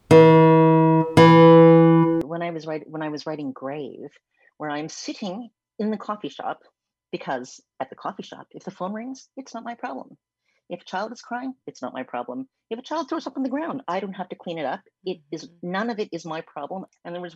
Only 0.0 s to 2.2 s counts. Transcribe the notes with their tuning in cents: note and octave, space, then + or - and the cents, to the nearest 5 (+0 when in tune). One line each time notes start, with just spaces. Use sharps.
E3 -40
E3 +0